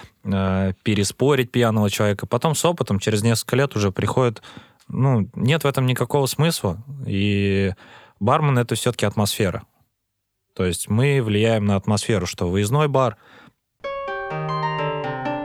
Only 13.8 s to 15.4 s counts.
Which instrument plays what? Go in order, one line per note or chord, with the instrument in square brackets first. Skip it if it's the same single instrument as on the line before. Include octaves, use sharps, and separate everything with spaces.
[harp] C#5
G4
D#3
C6
A#5
D3
C3
D4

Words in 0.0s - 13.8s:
э, переспорить пьяного человека. Потом с опытом, через несколько лет уже приходит ну, нет в этом никакого смысла. И бармен— это все-таки атмосфера. То есть мы влияем на атмосферу, что выездной бар,